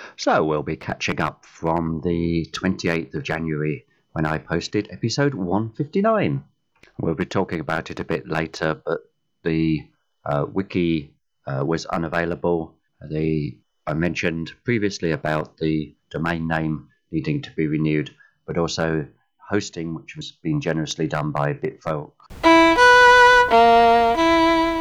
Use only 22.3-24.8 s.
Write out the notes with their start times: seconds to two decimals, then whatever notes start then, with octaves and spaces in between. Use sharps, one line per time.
22.43 E4
22.78 B4
23.51 A#3
24.17 E4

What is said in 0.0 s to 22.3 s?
So, we'll be catching up from the 28th of January when I posted episode 159. We'll be talking about it a bit later, but the wiki uh, was unavailable. The I mentioned previously about the domain name needing to be renewed, but also hosting, which was being generously done by Bitfolk,